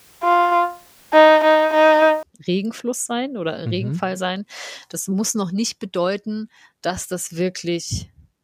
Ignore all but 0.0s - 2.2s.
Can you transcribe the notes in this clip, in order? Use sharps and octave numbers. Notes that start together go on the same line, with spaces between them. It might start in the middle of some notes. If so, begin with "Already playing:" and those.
F4
D#4
D#4
D#4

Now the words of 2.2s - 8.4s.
Regenfluss sein oder mhm. Regenfall sein. Das muss noch nicht bedeuten, dass das wirklich